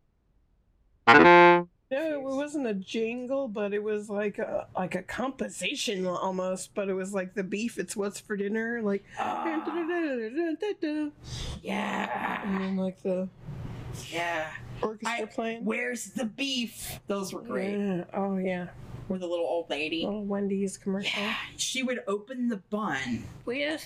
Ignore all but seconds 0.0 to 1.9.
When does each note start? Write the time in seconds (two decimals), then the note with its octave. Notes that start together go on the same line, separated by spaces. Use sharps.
1.08 A#2
1.13 D3
1.19 E2
1.24 F3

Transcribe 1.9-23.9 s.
know, it wasn't a jingle, but it was like a like a composition almost. But it was like the beef. It's what's for dinner, like. Ah. yeah. and then like the yeah. Orchestra I- playing. Where's the beef? Those were great. Yeah. Oh yeah. With the little old lady. Little Wendy's commercial. Yeah, she would open the bun. Where's